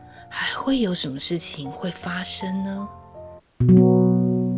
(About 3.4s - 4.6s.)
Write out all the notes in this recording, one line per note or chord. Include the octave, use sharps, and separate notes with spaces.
B2
F#3
B3